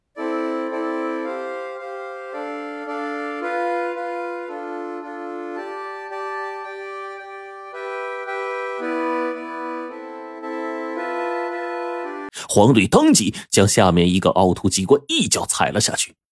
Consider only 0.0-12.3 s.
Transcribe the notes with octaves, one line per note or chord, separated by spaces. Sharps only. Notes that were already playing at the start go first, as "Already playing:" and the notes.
C4 E4 A4 D5
C4 E4 A4 D5
G4 C5 F5
G4 C5 F5
D4 A4 D5 F5
D4 A4 D5 F5
F4 B4 F5
F4 B4 F5
D4 F4 A4
D4 F4 A4
G4 D5 A5
G4 D5 A5
G4 D5 G5
G4 D5 G5
G4 B4 E5 G5
G4 B4 E5 G5
B3 E4 B4 D5
B3 E4 B4 D5
C4 E4 A4 E5 A5
C4 E4 A4 E5 A5
F4 B4 E5 A5
F4 B4 E5 A5
D4 G4 D5